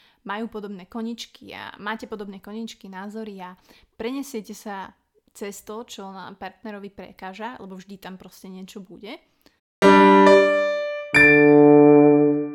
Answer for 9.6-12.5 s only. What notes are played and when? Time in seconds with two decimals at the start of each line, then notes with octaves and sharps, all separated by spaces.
9.82 G3 D4
10.26 D5
11.14 D3 A6 D7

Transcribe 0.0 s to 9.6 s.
majú podobné koničky a máte podobné koničky, názory a prenesiete sa cez to, čo nám partnerovi prekáža, lebo vždy tam proste niečo bude,